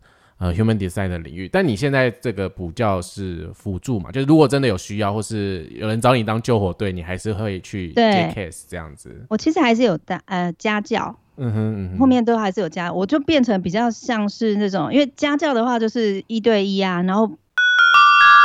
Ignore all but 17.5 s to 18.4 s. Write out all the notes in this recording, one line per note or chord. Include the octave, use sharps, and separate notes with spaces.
F#6
F6
D6
G#6